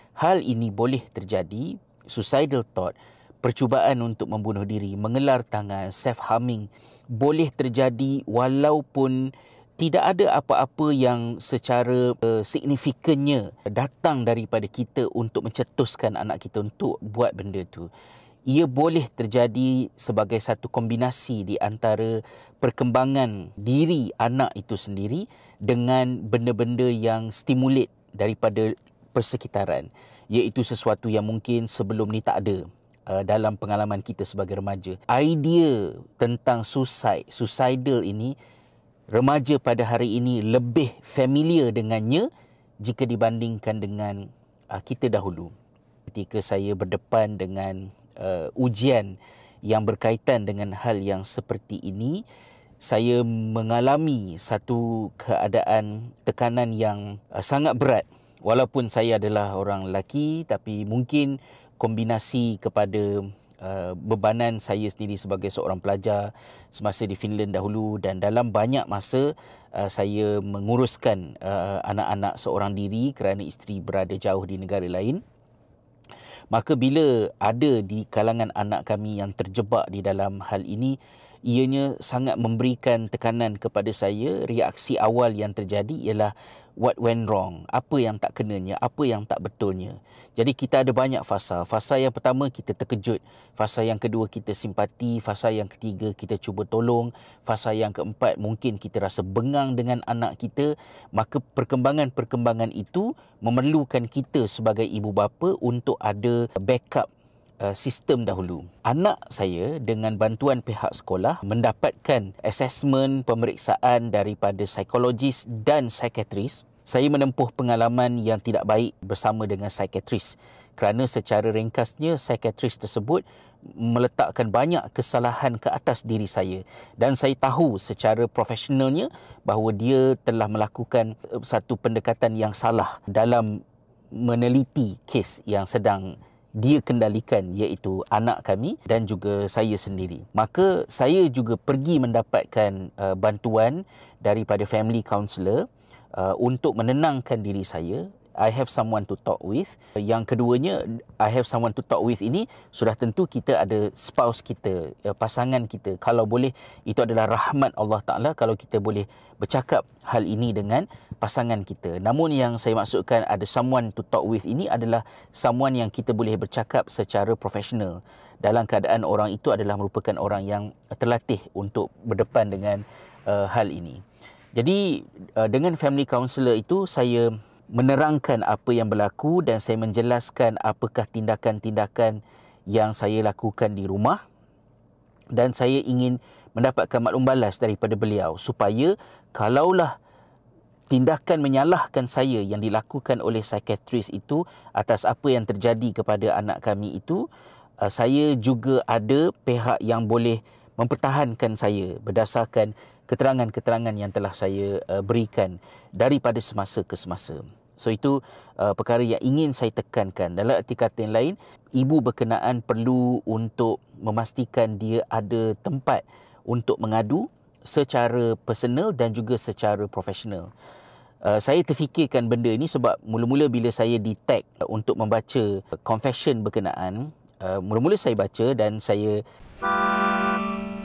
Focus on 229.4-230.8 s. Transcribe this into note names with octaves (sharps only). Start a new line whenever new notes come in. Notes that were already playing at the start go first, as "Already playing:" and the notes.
G3 A3 F4 G4 B4 D6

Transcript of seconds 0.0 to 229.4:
hal ini boleh terjadi, suicidal thought, percubaan untuk membunuh diri, mengelar tangan, self-harming boleh terjadi walaupun tidak ada apa-apa yang secara uh, signifikannya datang daripada kita untuk mencetuskan anak kita untuk buat benda tu. Ia boleh terjadi sebagai satu kombinasi di antara perkembangan diri anak itu sendiri dengan benda-benda yang stimulat daripada persekitaran iaitu sesuatu yang mungkin sebelum ni tak ada uh, dalam pengalaman kita sebagai remaja. Idea tentang suicide, suicidal ini remaja pada hari ini lebih familiar dengannya jika dibandingkan dengan uh, kita dahulu. Ketika saya berdepan dengan uh, ujian yang berkaitan dengan hal yang seperti ini, saya mengalami satu keadaan tekanan yang uh, sangat berat. Walaupun saya adalah orang lelaki tapi mungkin kombinasi kepada uh, bebanan saya sendiri sebagai seorang pelajar semasa di Finland dahulu dan dalam banyak masa uh, saya menguruskan uh, anak-anak seorang diri kerana isteri berada jauh di negara lain. Maka bila ada di kalangan anak kami yang terjebak di dalam hal ini ianya sangat memberikan tekanan kepada saya. Reaksi awal yang terjadi ialah what went wrong? Apa yang tak kenanya? Apa yang tak betulnya? Jadi kita ada banyak fasa. Fasa yang pertama kita terkejut. Fasa yang kedua kita simpati. Fasa yang ketiga kita cuba tolong. Fasa yang keempat mungkin kita rasa bengang dengan anak kita. Maka perkembangan-perkembangan itu memerlukan kita sebagai ibu bapa untuk ada backup uh, sistem dahulu. Anak saya dengan bantuan pihak sekolah mendapatkan assessment pemeriksaan daripada psikologis dan psikiatris. Saya menempuh pengalaman yang tidak baik bersama dengan psikiatris kerana secara ringkasnya psikiatris tersebut meletakkan banyak kesalahan ke atas diri saya dan saya tahu secara profesionalnya bahawa dia telah melakukan uh, satu pendekatan yang salah dalam meneliti kes yang sedang dia kendalikan iaitu anak kami dan juga saya sendiri. Maka saya juga pergi mendapatkan uh, bantuan daripada family counselor uh, untuk menenangkan diri saya I have someone to talk with. Yang keduanya, I have someone to talk with ini sudah tentu kita ada spouse kita, ya, pasangan kita. Kalau boleh, itu adalah rahmat Allah Ta'ala kalau kita boleh bercakap hal ini dengan pasangan kita. Namun yang saya maksudkan ada someone to talk with ini adalah someone yang kita boleh bercakap secara profesional. Dalam keadaan orang itu adalah merupakan orang yang terlatih untuk berdepan dengan uh, hal ini. Jadi uh, dengan family counselor itu saya menerangkan apa yang berlaku dan saya menjelaskan apakah tindakan-tindakan yang saya lakukan di rumah dan saya ingin mendapatkan maklum balas daripada beliau supaya kalaulah tindakan menyalahkan saya yang dilakukan oleh psikiatris itu atas apa yang terjadi kepada anak kami itu uh, saya juga ada pihak yang boleh mempertahankan saya berdasarkan keterangan-keterangan yang telah saya uh, berikan daripada semasa ke semasa. So itu uh, perkara yang ingin saya tekankan. Dalam arti kata yang lain, ibu berkenaan perlu untuk memastikan dia ada tempat untuk mengadu secara personal dan juga secara profesional. Uh, saya terfikirkan benda ini sebab mula-mula bila saya detect untuk membaca confession berkenaan, uh, mula-mula saya baca dan saya